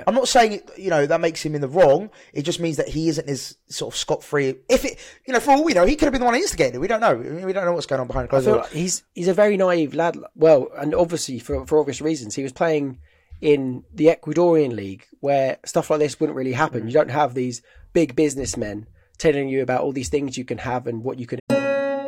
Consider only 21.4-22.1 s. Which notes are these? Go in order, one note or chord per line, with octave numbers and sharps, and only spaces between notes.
C#4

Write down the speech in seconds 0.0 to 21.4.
I'm not saying you know that makes him in the wrong. It just means that he isn't as sort of scot free. If it, you know, for all we know, he could have been the one instigating it. We don't know. We don't know what's going on behind closed doors. like he's he's a very naive lad. Well, and obviously for for obvious reasons, he was playing in the Ecuadorian league where stuff like this wouldn't really happen. Mm. You don't have these big businessmen telling you about all these things you can have and what you can